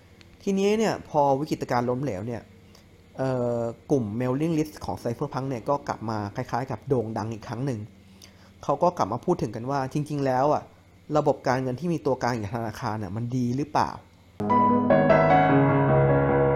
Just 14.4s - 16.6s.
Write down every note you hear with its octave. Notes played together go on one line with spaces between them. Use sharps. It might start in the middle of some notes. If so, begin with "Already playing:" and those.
Already playing: G#1 G#2 G#3
B3 B5
B3
G#1 C#5
G#1 E5
C#4 F#5
C#3
C#3
C#2
C#4
C#2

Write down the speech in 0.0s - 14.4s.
ทีนี้เนี่ยพอวิกฤตการล้มเหลวเนี่ย กลุ่ม mailing list ของไซเฟอร์พังเนี่ยก็กลับมาคล้ายๆ กับโด่งดังอีกครั้งหนึ่ง เขาก็กลับมาพูดถึงกันว่า จริง ๆ แล้วอะระบบการเงินที่มีตัวกลางอย่างธนาคารน่ะมันดีหรือเปล่า